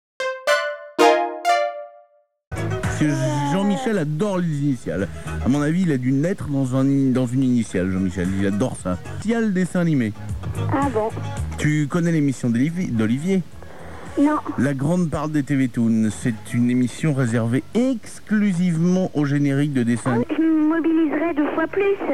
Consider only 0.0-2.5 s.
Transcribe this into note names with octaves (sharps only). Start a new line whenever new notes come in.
C5
D5 E5 C6 F#6 A6
D#4 F4 A#4 D#5 F5 G#5
D5 F5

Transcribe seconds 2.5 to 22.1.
Parce que Jean-Michel adore les initiales. À mon avis, il a dû naître dans, un, dans une initiale, Jean-Michel. Il adore ça. Initial dessin animé. Ah bon? Tu connais l'émission d'Olivier? Non. La grande part des TV Toons. C'est une émission réservée exclusivement au générique de dessin. Je me mobiliserai deux fois plus.